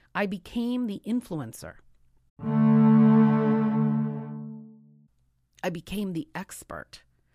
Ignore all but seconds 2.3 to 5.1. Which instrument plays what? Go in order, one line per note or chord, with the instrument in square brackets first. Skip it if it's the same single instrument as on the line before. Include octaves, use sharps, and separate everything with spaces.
[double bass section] D3 A3